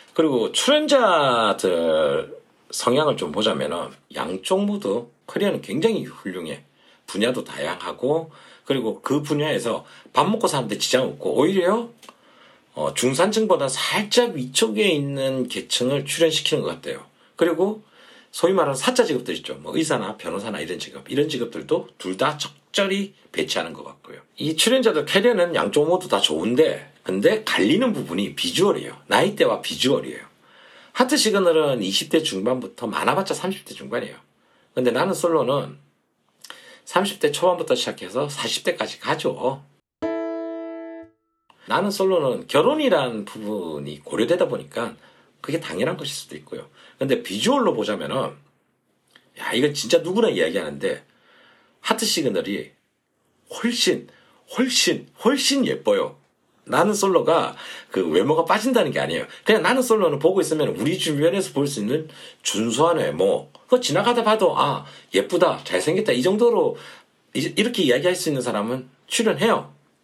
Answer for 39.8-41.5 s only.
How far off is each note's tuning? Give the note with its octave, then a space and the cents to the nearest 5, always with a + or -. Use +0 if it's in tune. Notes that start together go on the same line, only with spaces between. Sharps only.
E4 +0 A4 +0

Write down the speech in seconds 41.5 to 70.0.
나는 솔로는 결혼이란 부분이 고려되다 보니까 그게 당연한 것일 수도 있고요. 근데 비주얼로 보자면은 야 이건 진짜 누구나 이야기하는데 하트 시그널이 훨씬 훨씬 훨씬 예뻐요. 나는 솔로가 그 외모가 빠진다는 게 아니에요. 그냥 나는 솔로는 보고 있으면 우리 주변에서 볼 수 있는 준수한 외모. 그거 지나가다 봐도 아 예쁘다 잘생겼다 이 정도로 이렇게 이야기할 수 있는 사람은 출연해요.